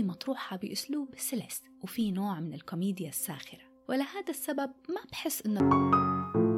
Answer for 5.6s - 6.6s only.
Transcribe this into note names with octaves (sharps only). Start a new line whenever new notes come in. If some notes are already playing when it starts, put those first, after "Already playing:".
Already playing: F#2 C#3 F#3
C#6
D#6
A2 F3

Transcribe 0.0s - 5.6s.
مطروحة بأسلوب سلس وفي نوع من الكوميديا الساخرة. ولهذا السبب ما بحس إنه